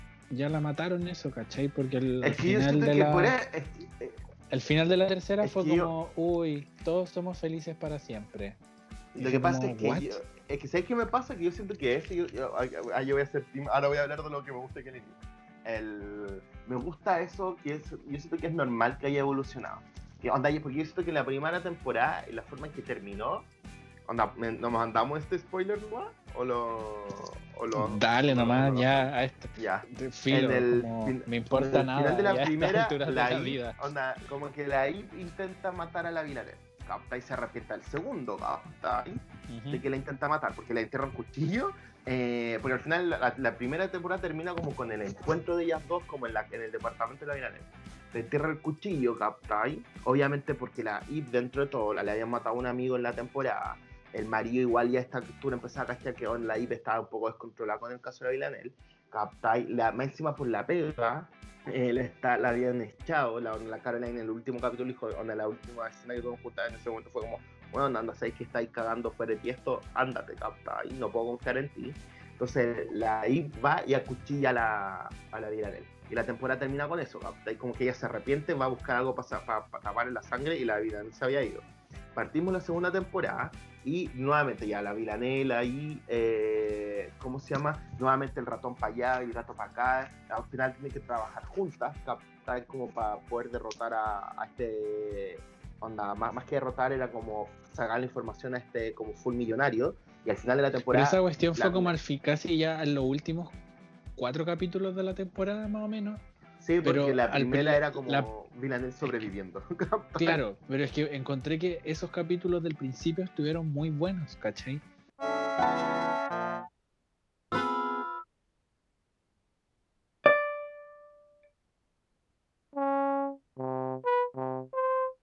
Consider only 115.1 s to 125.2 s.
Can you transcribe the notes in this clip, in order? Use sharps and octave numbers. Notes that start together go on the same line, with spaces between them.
B1 C#4 D4 A4 E5
C#2 E3 B3 F#5 A5
A#2 F3 E5
B3 C4 F4 G#4 B4 E6
D5
C#4
C3
B4
C3
C5